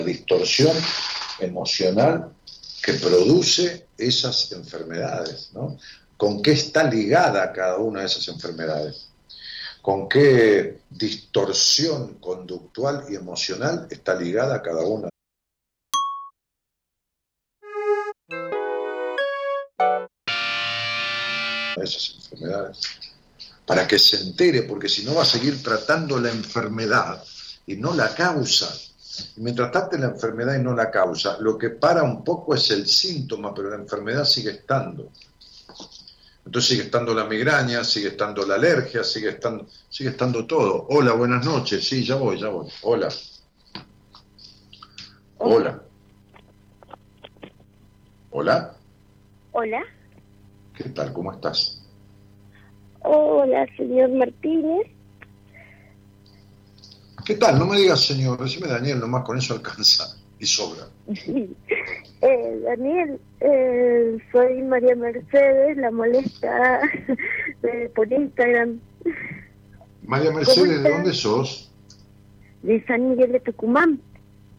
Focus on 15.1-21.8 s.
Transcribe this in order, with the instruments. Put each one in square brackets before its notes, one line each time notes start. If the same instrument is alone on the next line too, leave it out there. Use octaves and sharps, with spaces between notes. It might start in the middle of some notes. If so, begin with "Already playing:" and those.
[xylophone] C#6
[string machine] G#4
[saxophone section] E3 C5 [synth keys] E6
[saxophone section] D#4 F#4 B4 [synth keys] G#4
[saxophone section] C#5 [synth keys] G#6
[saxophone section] F#3 A4 B4 [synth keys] D5 F#5
[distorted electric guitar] D5 F5